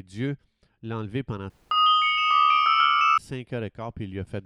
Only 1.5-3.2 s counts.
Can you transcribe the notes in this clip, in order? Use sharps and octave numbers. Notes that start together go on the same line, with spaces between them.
D#6
G7
C#7
E7
D6
D7
E6
F6
E7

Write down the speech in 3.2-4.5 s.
cinq heures et quart, puis il lui a fait